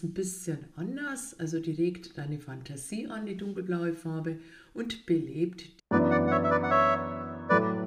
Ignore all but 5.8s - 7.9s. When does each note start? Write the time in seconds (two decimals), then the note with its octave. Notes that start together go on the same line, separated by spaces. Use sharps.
5.91 F#2 E3 B3 D4 B4 D5
6.11 D5 F#5
6.27 F#5
6.31 C#5 E5
6.44 E5
6.51 B4 D5
6.63 F#5
6.70 C#5 E5
7.49 A2 F#3 A3 B4 D5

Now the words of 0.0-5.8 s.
ein bisschen anders, also die regt deine Fantasie an, die dunkelblaue Farbe, und belebt